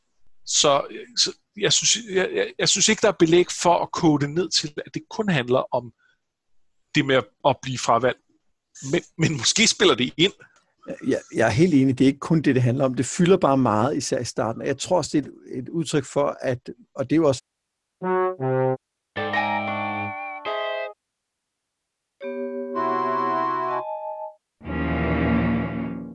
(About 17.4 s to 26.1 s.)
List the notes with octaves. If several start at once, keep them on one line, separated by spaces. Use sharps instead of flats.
F#3
C3
G#2 A4 D5 G5 A5
E5 G5 G#5 A#5
D4 C#6
G#4 C5 D#5 E5
B3 G4 C#5
C3 E4 F#4 C6
D#5 G#5 A5
D#2 A#2 E3 F3 A#3 C#4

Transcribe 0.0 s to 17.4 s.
Så, så jeg, synes, jeg, jeg, jeg synes ikke, der er belæg for at kode det ned til, at det kun handler om det med at blive fravalgt. Men, men måske spiller det ind. Jeg, jeg er helt enig, det er ikke kun det, det handler om. Det fylder bare meget, især i starten. Jeg tror også, det er et, et udtryk for, at, og det er jo også